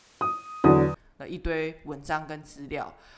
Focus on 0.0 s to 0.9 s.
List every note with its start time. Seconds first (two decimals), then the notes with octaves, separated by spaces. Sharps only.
0.21 D#6
0.64 E2 D3 F#3 D#6